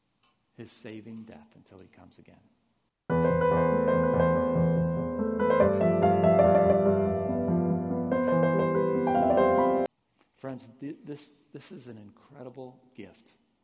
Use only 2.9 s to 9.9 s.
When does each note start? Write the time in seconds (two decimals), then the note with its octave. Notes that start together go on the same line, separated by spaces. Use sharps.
3.10 E2 B4
3.24 C5
3.30 E2
3.41 B4
3.51 E2
3.57 C5
3.72 A3
3.88 C5
3.93 E2
4.03 B4
4.14 E2
4.20 C5
4.35 E2
4.56 E2
4.77 E2
4.97 E2
5.19 A3
5.39 A3 B4
5.50 C5
5.60 G2 D5
5.81 F3 E5
6.02 G2 F5
6.23 F3 E5
6.39 D5
6.44 G2
6.55 D5
6.65 G2 D5
6.85 G2
7.07 G2
7.28 B3
7.48 F3
7.70 F3
7.90 B3
8.12 B3 C5
8.28 E3 C5
8.43 C5
8.54 G3
8.59 C5
8.75 G3 B4
8.95 B3
9.07 G5
9.15 F2 F5
9.22 E5
9.30 D5
9.37 G3 C5
9.58 F2 B5